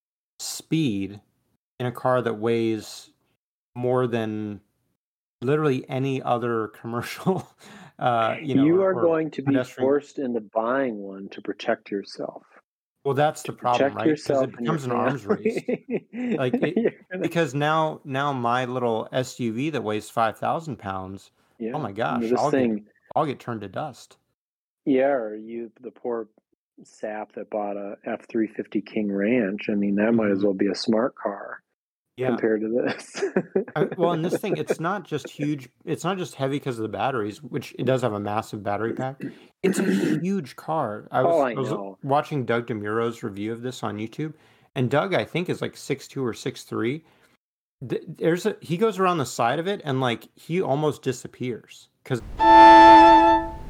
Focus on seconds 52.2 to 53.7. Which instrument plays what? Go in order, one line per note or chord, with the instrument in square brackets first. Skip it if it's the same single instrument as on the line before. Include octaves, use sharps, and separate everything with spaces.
[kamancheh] E4 A5